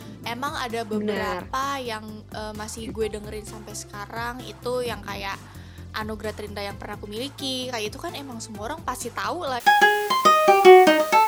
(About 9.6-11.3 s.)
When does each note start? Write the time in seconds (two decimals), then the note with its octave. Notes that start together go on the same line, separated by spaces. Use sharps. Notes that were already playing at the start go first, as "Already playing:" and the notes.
9.66 G#5
9.81 G#4
10.10 C6
10.25 D#5
10.48 G4
10.65 F#4
10.87 D#4
11.00 D#5
11.12 A4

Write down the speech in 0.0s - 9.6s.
emang ada beberapa yang eh, masih gue dengerin sampai sekarang itu yang kayak anugerah terindah yang pernah aku miliki kayak itu kan emang semua orang pasti tahu lah